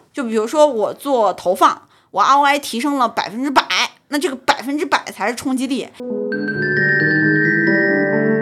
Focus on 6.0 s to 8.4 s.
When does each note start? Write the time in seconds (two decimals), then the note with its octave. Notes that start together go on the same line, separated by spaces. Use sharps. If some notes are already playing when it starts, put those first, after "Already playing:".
Already playing: B3
6.10 G#3
6.32 D3 G6
6.48 G6
6.55 D2
6.62 A6
6.77 G3 A#6
6.89 A6
7.00 D#3 G6
7.11 A6
7.22 G#3
7.36 A#6
7.44 E3 B6
7.67 G3 A#6
7.90 D3
8.12 A3